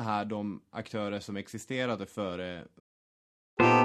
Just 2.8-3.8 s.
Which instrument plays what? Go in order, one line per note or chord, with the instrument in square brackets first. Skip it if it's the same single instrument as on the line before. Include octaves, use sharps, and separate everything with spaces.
[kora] A#2 D#4 [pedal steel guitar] B3 C5 [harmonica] G4 A4